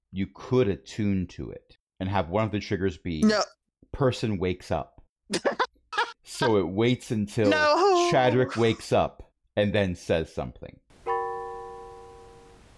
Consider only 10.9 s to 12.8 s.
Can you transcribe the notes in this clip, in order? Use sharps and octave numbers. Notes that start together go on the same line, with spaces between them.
F#4 A#4 G5 B5 C#6 A6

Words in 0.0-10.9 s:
you could attune to it and have one of the triggers be No. person wakes up. so it waits until No. Chadwick wakes up and then says something.